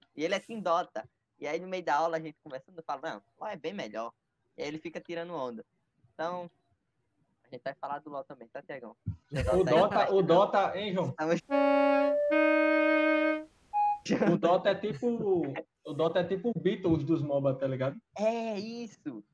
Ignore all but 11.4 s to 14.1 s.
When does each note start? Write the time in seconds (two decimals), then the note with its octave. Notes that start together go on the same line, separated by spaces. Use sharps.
11.51 C#4 D5
12.32 D#4
13.73 G#5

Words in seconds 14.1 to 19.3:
O Dota é tipo. O Dota é tipo o Beatles dos MOBA, tá ligado? É isso.